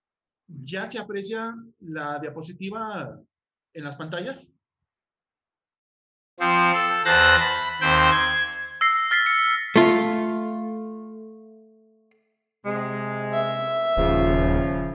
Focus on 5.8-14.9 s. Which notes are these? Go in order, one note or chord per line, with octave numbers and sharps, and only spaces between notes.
F3 C4
A4
E2 C5 A5 F#6 A#6
B5
D#2 C4 C5 G5
G#6
E6 A#6 C7
F6 A6 B6 C7
C#7
A3 F4
C3 G#3
E5
D#1 C#3 F3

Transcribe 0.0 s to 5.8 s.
¿ya se aprecia la diapositiva en las pantallas?